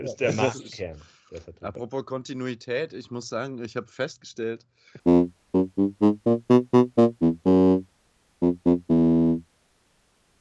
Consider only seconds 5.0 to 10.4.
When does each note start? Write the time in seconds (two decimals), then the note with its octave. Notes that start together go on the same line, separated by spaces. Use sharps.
5.06 F2
5.54 F#2
5.78 G2
6.02 G#2
6.26 A#2
6.50 B2
6.73 B2
6.97 A#2
7.21 E2
7.45 F#2
8.41 F2
8.66 F2
8.89 E2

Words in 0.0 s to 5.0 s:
Ist der Massenkern. Apropos Kontinuität, ich muss sagen, ich habe festgestellt,